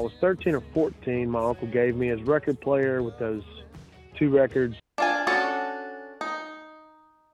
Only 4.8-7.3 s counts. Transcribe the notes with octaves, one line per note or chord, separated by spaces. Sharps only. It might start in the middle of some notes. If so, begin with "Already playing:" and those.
D4 F4 G#5
C#4 D4 F#4 A4
D#4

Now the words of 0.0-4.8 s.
was 13 or 14, my uncle gave me his record player with those two records,